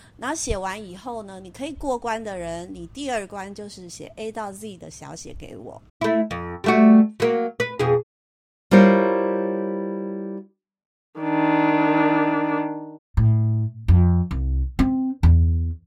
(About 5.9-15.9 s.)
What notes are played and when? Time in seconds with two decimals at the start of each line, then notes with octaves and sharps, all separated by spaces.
6.01 A3 E4
6.31 F2
6.64 G3 A3 F#4
7.20 F#3 A#3
7.60 B4
7.79 F2 B2 G#4
8.71 G3 E4 F4 A#4 C5 C#5
11.20 D#3 D4
13.17 A2
13.88 F2
14.31 C2
14.79 C4
15.23 E2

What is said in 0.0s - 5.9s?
然后写完以后呢，你可以过关的人，你第二关就。是写 A 到 Z 的小写给我。